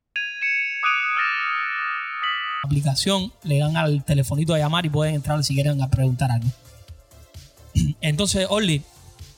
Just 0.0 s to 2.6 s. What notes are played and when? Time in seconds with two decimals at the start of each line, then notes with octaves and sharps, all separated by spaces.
0.16 G#6 D#7 F7
0.42 C#7 E7
0.83 D6 D#6 F#6 D7 D#7 F7
1.17 E6 F6 A6 A#6 E7
2.22 D#6 B6 F#7